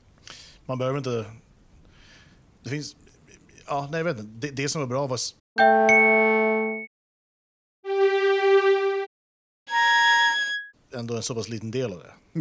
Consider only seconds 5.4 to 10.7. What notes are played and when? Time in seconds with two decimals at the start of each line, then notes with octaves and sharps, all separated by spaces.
5.58 A3 E5 G5 G6
5.89 C#7
7.83 G4
9.72 A#5 G#6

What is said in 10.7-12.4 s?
ändå en så pass liten del av det.